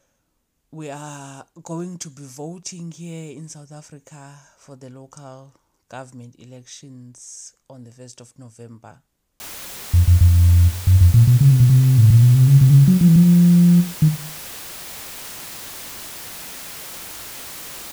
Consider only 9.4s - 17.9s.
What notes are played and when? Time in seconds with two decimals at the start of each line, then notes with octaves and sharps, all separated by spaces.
9.93 F2
10.07 F2
10.21 F2
10.87 F#2
11.01 F2
11.14 A#2
11.27 B2
11.41 C#3
11.51 C3
11.60 B2
11.70 C3
11.98 A2
12.10 A#2
12.22 B2
12.35 C3
12.48 C#3
12.61 C3
12.70 D3
12.74 C#3
12.88 F#3
13.01 F3
13.08 E3
13.16 F3
14.02 D#3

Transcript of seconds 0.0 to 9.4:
we are going to be voting here in South Africa for the local government elections on the 1st of November.